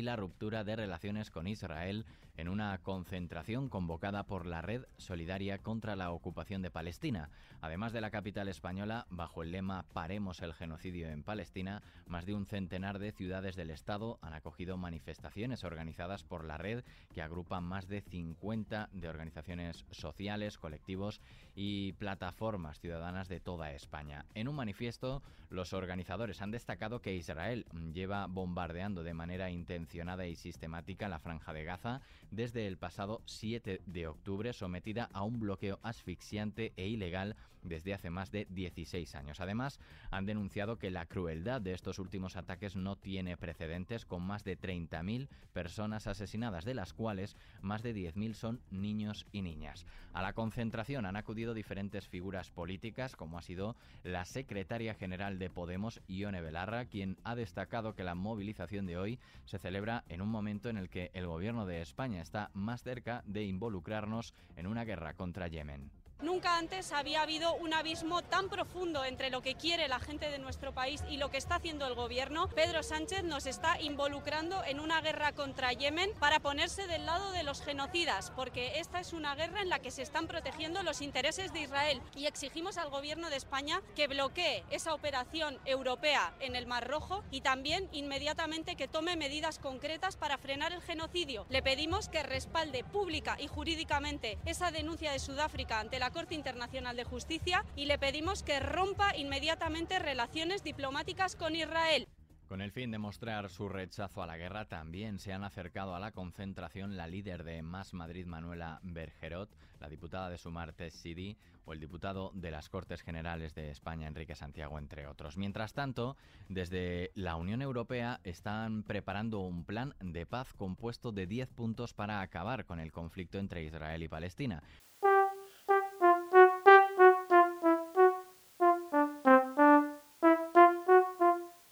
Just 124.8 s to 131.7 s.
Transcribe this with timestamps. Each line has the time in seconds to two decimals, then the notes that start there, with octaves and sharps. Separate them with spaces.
125.04 G4
125.69 G4
126.02 F4
126.34 F#4
126.67 G4
126.99 F#4
127.31 F4
127.64 E4
127.97 F#4
128.61 F4
128.93 D4
129.26 C4
129.58 D4
130.23 E4
130.56 F4
130.88 F#4
131.21 F4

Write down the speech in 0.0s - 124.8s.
la ruptura de relaciones con Israel en una concentración convocada por la Red Solidaria contra la Ocupación de Palestina. Además de la capital española, bajo el lema Paremos el genocidio en Palestina, más de un centenar de ciudades del Estado han acogido manifestaciones organizadas por la red que agrupa más de 50 de organizaciones sociales, colectivos y plataformas ciudadanas de toda España. En un manifiesto, los organizadores han destacado que Israel lleva bombardeando de manera intencionada y sistemática la franja de Gaza desde el pasado 7 de octubre, sometida a un bloqueo asfixiante e ilegal desde hace más de 16 años. Además, han denunciado que la crueldad de estos últimos ataques no tiene precedentes, con más de 30.000 personas asesinadas, de las cuales más de 10.000 son niños y niñas. A la concentración han acudido diferentes figuras políticas, como ha sido la secretaria general de Podemos, Ione Belarra, quien ha destacado que la movilización de hoy se celebra en un momento en el que el gobierno de España está más cerca de involucrarnos en una guerra contra Yemen. Nunca antes había habido un abismo tan profundo entre lo que quiere la gente de nuestro país y lo que está haciendo el gobierno. Pedro Sánchez nos está involucrando en una guerra contra Yemen para ponerse del lado de los genocidas, porque esta es una guerra en la que se están protegiendo los intereses de Israel y exigimos al gobierno de España que bloquee esa operación europea en el Mar Rojo y también inmediatamente que tome medidas concretas para frenar el genocidio. Le pedimos que respalde pública y jurídicamente esa denuncia de Sudáfrica ante la Corte Internacional de Justicia y le pedimos que rompa inmediatamente relaciones diplomáticas con Israel. Con el fin de mostrar su rechazo a la guerra, también se han acercado a la concentración la líder de Más Madrid, Manuela Bergerot, la diputada de Sumar Sidi o el diputado de las Cortes Generales de España, Enrique Santiago, entre otros. Mientras tanto, desde la Unión Europea están preparando un plan de paz compuesto de 10 puntos para acabar con el conflicto entre Israel y Palestina.